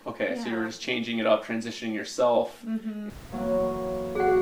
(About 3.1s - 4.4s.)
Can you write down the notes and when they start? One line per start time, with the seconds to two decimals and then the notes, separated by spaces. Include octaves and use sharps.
3.32 E3 F#3 A#3
4.15 F#4 G#4 F#5 F#6